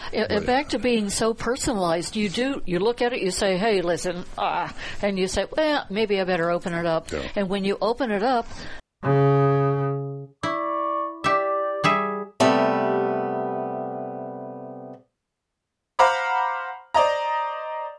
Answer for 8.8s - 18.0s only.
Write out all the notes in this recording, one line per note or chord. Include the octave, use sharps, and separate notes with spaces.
C#3
E4 D5 C#6
G4 D5 E5
G3 G#4 E5
C3 G3 A3 B3
C5 F5 F#5 A#5 B5 D6
C5 D5 D#5 A#5